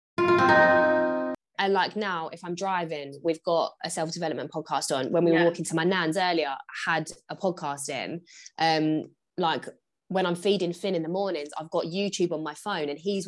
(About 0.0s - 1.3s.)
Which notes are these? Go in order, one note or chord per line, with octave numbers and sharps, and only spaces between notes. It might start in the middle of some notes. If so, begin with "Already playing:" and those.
F4
F4
C4
D#4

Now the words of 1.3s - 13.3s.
and like now if i'm driving we've got a self-development podcast on. When we yeah. were walking to my nan's earlier I had a podcast in. Um like when i'm feeding finn in the mornings i've got youtube on my phone and he's